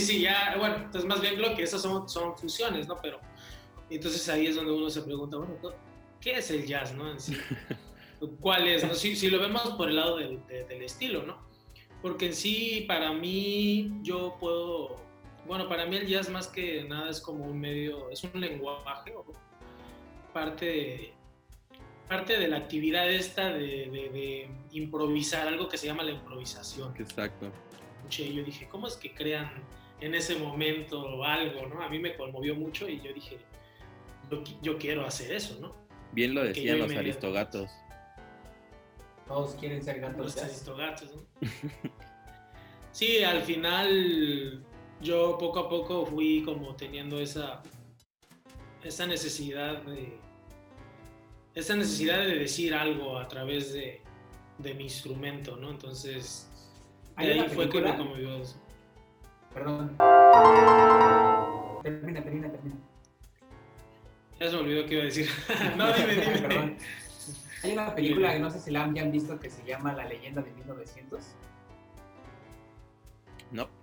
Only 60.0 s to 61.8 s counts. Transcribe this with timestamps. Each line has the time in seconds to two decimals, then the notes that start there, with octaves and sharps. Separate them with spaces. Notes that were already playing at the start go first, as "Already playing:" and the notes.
Already playing: E4 G4 C5 F5 A5
60.33 A#3 E4 A4 E5 G5 A#5
60.45 C6
60.56 A#5
60.67 C6
60.78 A#5
60.90 C6
61.01 A#5